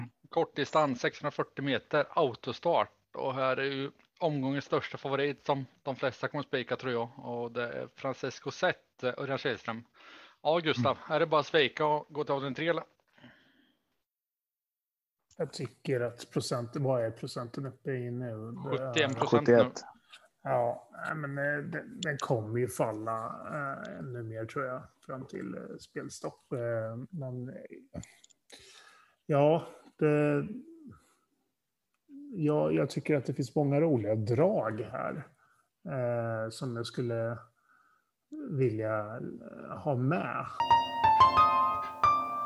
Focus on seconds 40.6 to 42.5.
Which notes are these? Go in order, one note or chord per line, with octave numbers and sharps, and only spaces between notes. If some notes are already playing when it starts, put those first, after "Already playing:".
Already playing: A#5
A#5
A5
C6
D#6
D6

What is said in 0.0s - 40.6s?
Kortdistans 640 meter autostart och här är ju omgångens största favorit som de flesta kommer spika tror jag och det är Francesco Zet, Örjan Kihlström. Ja, Gustav, mm. är det bara att svika och gå till avdelning tre eller? Jag tycker att procenten, vad är procenten uppe i nu? 71 procent nu. Ja, men eh, den, den kommer ju falla äh, ännu mer tror jag fram till äh, spelstopp. Äh, men ja, det, ja, jag tycker att det finns många roliga drag här eh, som jag skulle vilja eh, ha med.